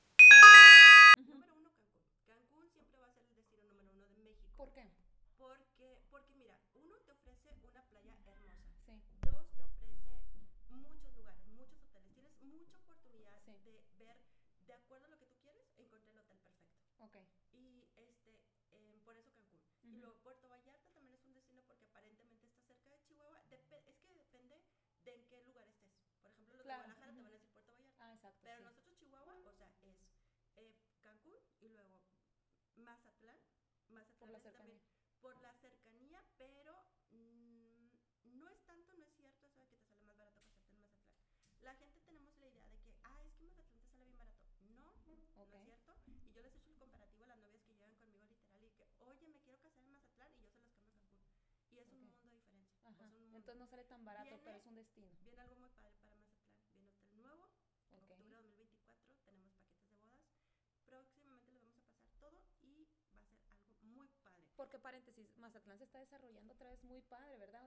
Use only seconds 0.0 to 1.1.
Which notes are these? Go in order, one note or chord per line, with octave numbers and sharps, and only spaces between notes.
D#7
G#6
D#6
B6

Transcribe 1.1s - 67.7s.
Ujú. Número uno, Cancún. Cancún siempre va a ser el destino número uno de México. ¿Por qué? Porque, porque mira, uno te ofrece una playa hermosa. Sí. Dos, te ofrece muchos lugares, muchos hoteles. Tienes mucha oportunidad Sí. de ver, de acuerdo a lo que tú quieres, encontrar el hotel perfecto. Ok. Y este, em, por eso Cancún. Y Ujú. luego Puerto Vallarta también es un destino porque aparentemente está cerca de Chihuahua. Depe- es que depende de en qué lugar estés. Por ejemplo, los Claro, de Guadalajara te van a decir Puerto Vallarta. Ah, exacto. Pero sí. nosotros Chihuahua, o sea, es eh, Cancún y luego Mazatlán. Mazatlán Por también por la cercanía, pero mm, no es tanto, no es cierto eso de que te sale más barato casarte en Mazatlán. La gente tenemos la idea de que, ah, es que Mazatlán te sale bien barato. No, no Ok. es cierto. Y yo les he hecho el comparativo a las novias que llegan conmigo literal y que, oye, me quiero casar en Mazatlán y yo se las cambio a Cancún. Y es un Ok. mundo Ajá. sea, un mundo. Entonces no sale tan barato, Viene- pero es un destino. Viene algo muy padre para Mazatlán. Viene hotel nuevo, en Ok. octubre de 2024 tenemos paquetes de bodas. Próximamente les vamos a pasar todo y va a ser algo muy padre. Porque paréntesis, Mazatlán se está desarrollando otra vez muy padre, ¿verdad?